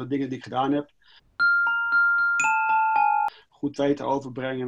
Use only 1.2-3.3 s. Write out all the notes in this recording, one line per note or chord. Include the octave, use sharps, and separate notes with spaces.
F6
A#5
F6
F6
D#7
A5 E7
A5
G#5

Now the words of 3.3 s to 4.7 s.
goed weten overbrengen